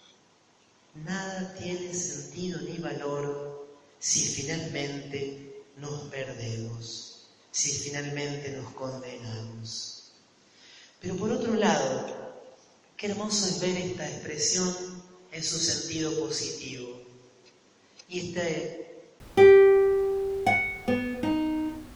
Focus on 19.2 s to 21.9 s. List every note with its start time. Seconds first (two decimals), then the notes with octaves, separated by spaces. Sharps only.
19.37 G4
20.46 F#5
20.88 B3
21.23 D#4